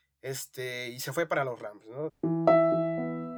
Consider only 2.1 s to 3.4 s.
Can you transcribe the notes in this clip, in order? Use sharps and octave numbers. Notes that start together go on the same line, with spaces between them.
E3
E3 E5
E3
B3